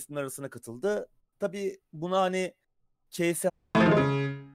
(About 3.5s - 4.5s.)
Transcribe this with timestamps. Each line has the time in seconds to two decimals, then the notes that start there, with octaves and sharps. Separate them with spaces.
3.75 A2
3.80 F3
3.86 D#3
3.91 G#3
3.97 C#3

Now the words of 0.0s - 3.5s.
isimler arasına katıldı. Tabii buna hani Casey